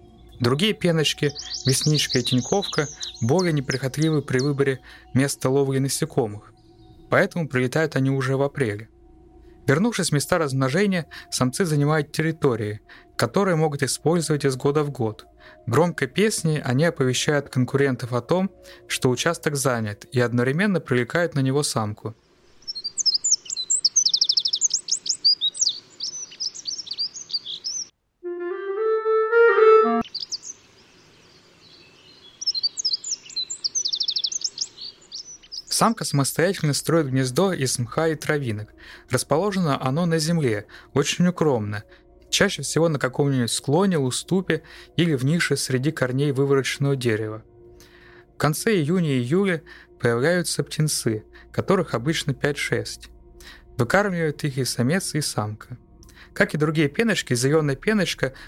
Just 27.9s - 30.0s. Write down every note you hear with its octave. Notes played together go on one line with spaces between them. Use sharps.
F4
F4
G4
G4
A4
A4
A#4
G4
A4
A#3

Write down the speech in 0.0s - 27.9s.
Другие пеночки, весничка и теньковка, более неприхотливы при выборе места ловли насекомых, поэтому прилетают они уже в апреле. Вернувшись в места размножения, самцы занимают территории, которые могут использовать из года в год. Громкой песней они оповещают конкурентов о том, что участок занят, и одновременно привлекают на него самку.